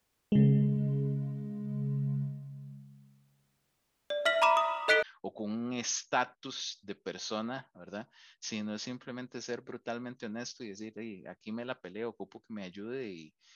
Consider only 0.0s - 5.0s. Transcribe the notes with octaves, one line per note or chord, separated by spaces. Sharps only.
C#3 G#3
D5
E5 F6 B6 F#7
A#5 B5 D6 E7
D#6
A4 D#5 F#6 B6 D7 G7